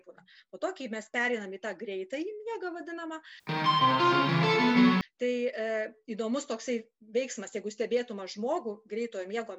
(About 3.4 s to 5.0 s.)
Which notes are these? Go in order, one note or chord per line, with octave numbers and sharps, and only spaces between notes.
D#3
C6
C3
F4
C#3
E3
A4
B3
F#3